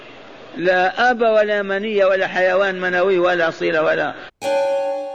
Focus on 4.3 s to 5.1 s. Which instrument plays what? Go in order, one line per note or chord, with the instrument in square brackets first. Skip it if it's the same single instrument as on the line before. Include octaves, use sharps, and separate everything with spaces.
[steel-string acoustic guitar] D4 C#5 G5 G#5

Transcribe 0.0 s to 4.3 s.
لا أب ولا منية ولا حيوان منوي ولا صلة ولا